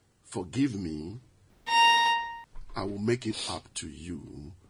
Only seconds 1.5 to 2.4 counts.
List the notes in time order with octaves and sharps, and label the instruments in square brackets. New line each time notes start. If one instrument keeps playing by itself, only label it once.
[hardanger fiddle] A#5